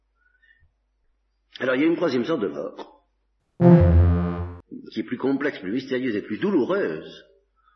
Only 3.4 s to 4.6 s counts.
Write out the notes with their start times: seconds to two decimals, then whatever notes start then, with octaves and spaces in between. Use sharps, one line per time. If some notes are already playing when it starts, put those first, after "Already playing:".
3.61 C3 F3
3.71 E3
3.80 F2
3.90 E2
3.99 F2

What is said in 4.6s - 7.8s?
qui est plus complexe, plus mystérieuse et plus douloureuse